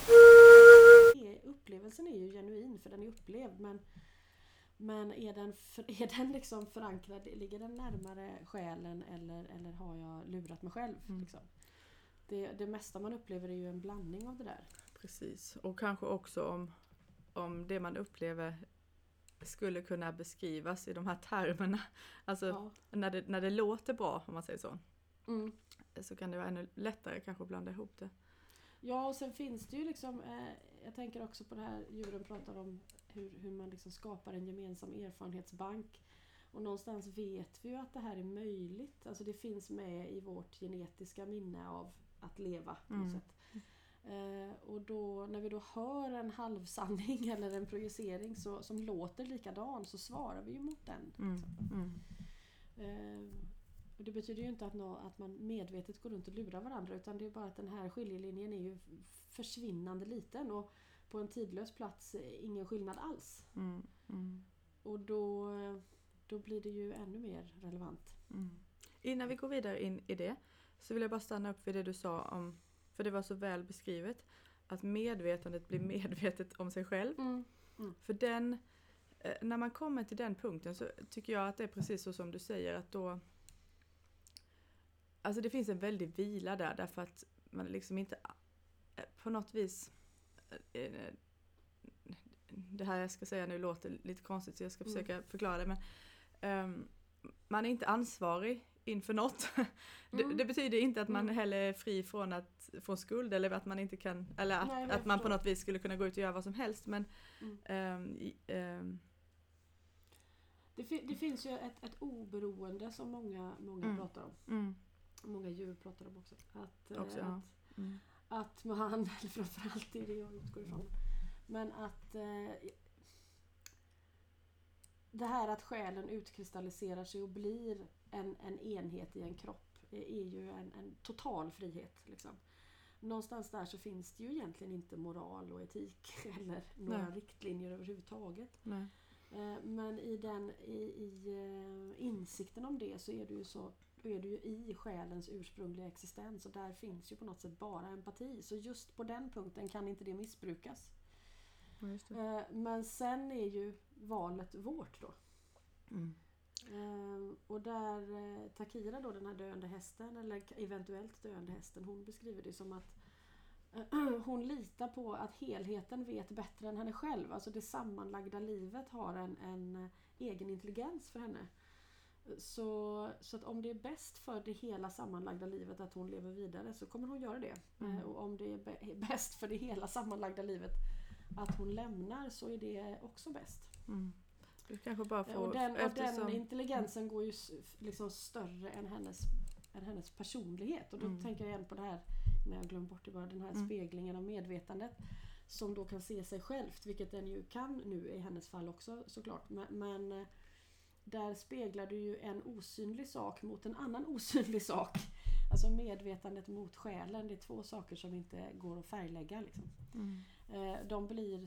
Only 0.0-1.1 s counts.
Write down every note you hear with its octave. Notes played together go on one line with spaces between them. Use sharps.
A#4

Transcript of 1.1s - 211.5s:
är, upplevelsen är ju genuin för den är upplevd men men är den, för, är den liksom förankrad, ligger den närmare själen eller, eller har jag lurat mig själv? Mm. Liksom? Det, det mesta man upplever är ju en blandning av det där. Precis. Och kanske också om, om det man upplever skulle kunna beskrivas i de här termerna. Alltså Ja. när, det, när det låter bra, om man säger så. Mm. Så kan det vara ännu lättare kanske att blanda ihop det. Ja, och sen finns det ju liksom, eh, jag tänker också på det här djuren pratar om hur, hur man liksom skapar en gemensam erfarenhetsbank. Och någonstans vet vi ju att det här är möjligt. Alltså det finns med i vårt genetiska minne av att leva på något Mm. sätt. Eh, och då, när vi då hör en halvsanning eller en projicering så, som låter likadan så svarar vi ju mot den. Mm. Mm. Eh, och det betyder ju inte att, nå, att man medvetet går runt och lurar varandra utan det är bara att den här skiljelinjen är ju försvinnande liten. Och på en tidlös plats ingen skillnad alls. Mm. Mm. Och då, då blir det ju ännu mer relevant. Mm. Innan vi går vidare in i det så vill jag bara stanna upp vid det du sa om, för det var så väl beskrivet, att medvetandet blir medvetet om sig själv. Mm. För den, eh, när man kommer till den punkten så tycker jag att det är precis så som du säger att då Alltså det finns en väldig vila där därför att man liksom inte eh, på något vis eh, Det här jag ska säga nu låter lite konstigt så jag ska Mm. försöka förklara det men ehm, Man är inte ansvarig inför något. Det, Mm. det betyder inte att man Mm. heller är fri från att få skuld eller att man inte kan eller att, Nej, att man på något vis skulle kunna gå ut och göra vad som helst men Mm. i- ehm, Det, fi- det finns ju ett, ett oberoende som många, många Mm. pratar om. mm, Många djur pratar om också. Att, eh, Också, ja. att, mm, att man, eller framförallt det är det jag utgår ifrån. Men att eh, det här att själen utkristalliserar sig och blir en, en enhet i en kropp är ju en, en total frihet. Liksom. Någonstans där så finns det ju egentligen inte moral och etik eller några Nej. riktlinjer överhuvudtaget. nej. Eh, Men i, den, i, i eh, insikten om det så är du ju så är du ju i själens ursprungliga existens och där finns ju på något sätt bara empati. Så just på den punkten kan inte det missbrukas. Ja, det. Eh, Men sen är ju valet vårt då. Mm. Eh, Och där eh, Takira då, den här döende hästen, eller eventuellt döende hästen, hon beskriver det som att hon litar på att helheten vet bättre än henne själv. Alltså det sammanlagda livet har en, en eh, egen intelligens för henne. Så, så att om det är bäst för det hela sammanlagda livet att hon lever vidare så kommer hon göra det. Mm. Eh, Och om det är bäst för det hela sammanlagda livet att hon lämnar så är det också bäst. Mm. Du kanske bara får... Och den, och eftersom, den intelligensen går ju liksom större än hennes, än hennes personlighet. Och då Mm. tänker jag igen på det här, när jag glömde bort det bara, den här Mm. speglingen av medvetandet. Som då kan se sig självt, vilket den ju kan nu i hennes fall också såklart. Men, men eh, där speglar du ju en osynlig sak mot en annan osynlig sak. Alltså medvetandet mot själen, det är två saker som inte går att färglägga. Liksom. mm. Eh, De blir